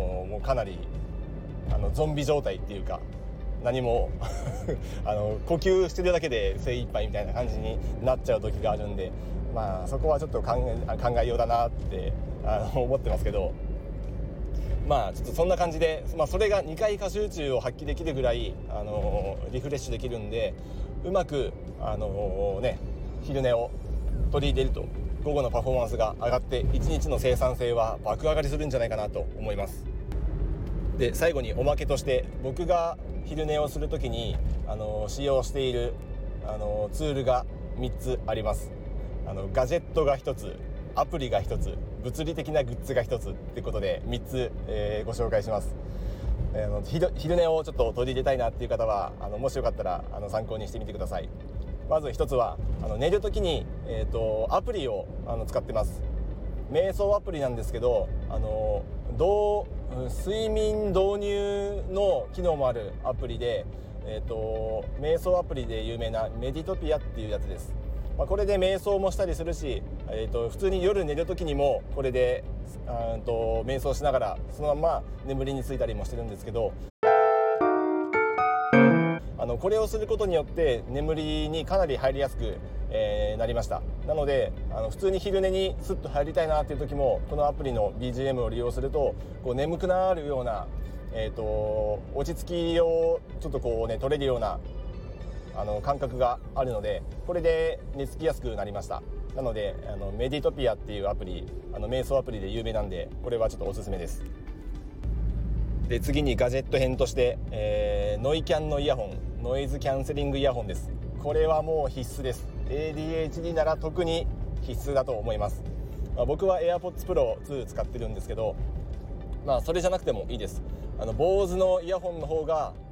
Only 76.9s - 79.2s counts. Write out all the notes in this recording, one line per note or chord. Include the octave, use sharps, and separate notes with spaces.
A4 B4 E5 F5 G5
D#4 F#4 F5 D6
A4 A5 F6 C#7
F#5 D#6
C#3 A#3 C5 G6 C#7 D7
E3